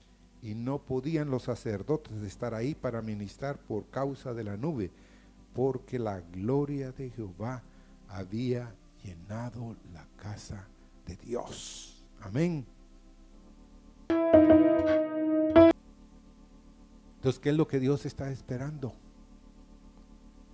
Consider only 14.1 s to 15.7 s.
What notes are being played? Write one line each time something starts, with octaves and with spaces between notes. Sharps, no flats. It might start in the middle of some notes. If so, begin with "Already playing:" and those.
Already playing: E4
D#4
D#4
E4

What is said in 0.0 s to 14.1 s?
Y no podían los sacerdotes estar ahí para ministrar por causa de la nube, porque la gloria de Jehová había llenado la casa de Dios. Amén.